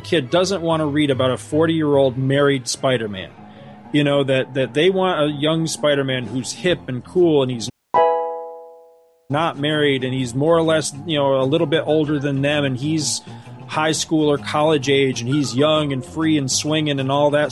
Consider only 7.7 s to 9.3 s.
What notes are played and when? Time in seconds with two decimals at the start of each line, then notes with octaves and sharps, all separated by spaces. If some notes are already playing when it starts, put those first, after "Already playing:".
7.94 B4 E5 G#5 B5